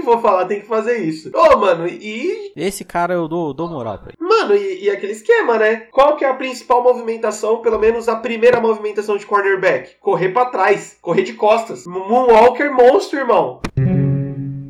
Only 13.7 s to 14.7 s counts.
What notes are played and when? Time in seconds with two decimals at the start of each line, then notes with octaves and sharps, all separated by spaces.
13.77 C3
13.85 F#3
13.93 C#3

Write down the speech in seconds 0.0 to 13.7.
que for falar, tem que fazer isso. Ô, mano, e. Esse cara eu dou, dou moral pra ele. Mano, e, e, aquele esquema, né? Qual que é a principal movimentação, pelo menos a primeira movimentação de cornerback? Correr para trás, correr de costas. Moonwalker monstro, irmão.